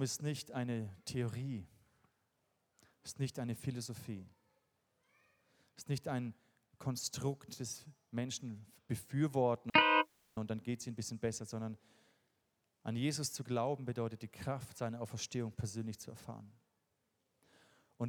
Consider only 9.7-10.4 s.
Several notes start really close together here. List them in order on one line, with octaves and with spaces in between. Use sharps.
D#4 B4 C5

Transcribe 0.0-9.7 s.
ist nicht eine Theorie, ist nicht eine Philosophie, ist nicht ein Konstrukt, das Menschen befürworten